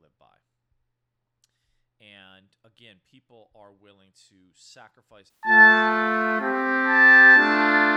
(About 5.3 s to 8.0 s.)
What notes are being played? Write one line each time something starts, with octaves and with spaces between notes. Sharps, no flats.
A3 F4 A5
C4 G4
A5
A3 D4 F4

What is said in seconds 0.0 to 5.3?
live by. And again, people are willing to sacrifice